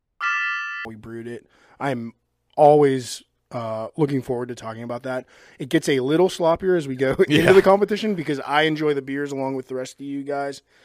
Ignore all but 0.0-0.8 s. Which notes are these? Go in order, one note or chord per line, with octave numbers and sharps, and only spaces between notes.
D6 E6 F6 A6 B6 E7